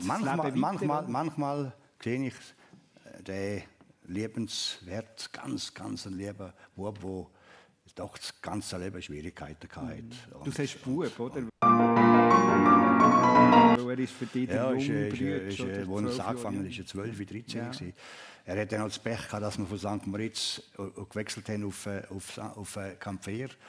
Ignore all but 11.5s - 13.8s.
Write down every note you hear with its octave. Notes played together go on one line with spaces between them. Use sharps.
A#2 D6
A#3
A#2 B5
A#3
F#3 C#6
G2
C#4 D6
C#4
B1 C#6
C#6
B2
B5
B1 B5
A#3 A#5